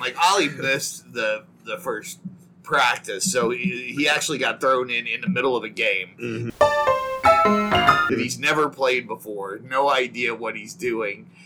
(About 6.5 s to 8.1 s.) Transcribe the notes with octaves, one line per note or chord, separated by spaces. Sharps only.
D5 A5
C5
E5 G#5 E6 A6 C#7
G#3
G#1 F5 F7
D#6 F6 A6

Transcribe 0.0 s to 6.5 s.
Like Ollie missed the the first practice. So he, he actually got thrown in in the middle of a game Mhm.